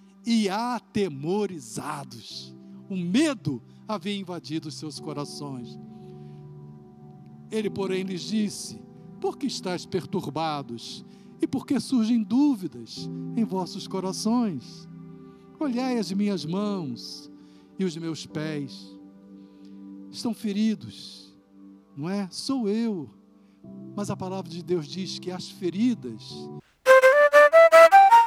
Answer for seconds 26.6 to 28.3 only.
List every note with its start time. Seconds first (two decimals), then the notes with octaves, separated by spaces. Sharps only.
26.87 C5
27.02 C5
27.13 D5
27.33 D5
27.53 E5
27.72 E5
27.92 G5
28.10 A#5